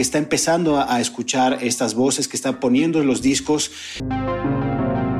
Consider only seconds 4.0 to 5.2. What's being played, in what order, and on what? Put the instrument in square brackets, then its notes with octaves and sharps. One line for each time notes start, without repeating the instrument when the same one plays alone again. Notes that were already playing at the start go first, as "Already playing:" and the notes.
Already playing: [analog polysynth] G#1 [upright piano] C3
[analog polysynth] C4
F4
[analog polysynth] A#2 [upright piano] C#3
[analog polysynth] C4
[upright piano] C3 [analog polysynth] F#3
[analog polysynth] C4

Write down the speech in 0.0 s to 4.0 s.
está empezando a, escuchar estas voces, que está poniendo los discos.